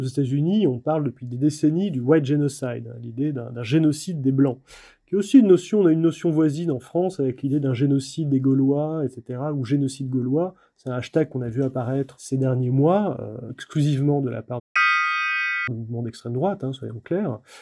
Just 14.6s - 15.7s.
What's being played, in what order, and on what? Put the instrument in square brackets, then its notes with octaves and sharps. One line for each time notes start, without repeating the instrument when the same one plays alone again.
[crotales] D#6 F6 G6 B6 C#7 D#7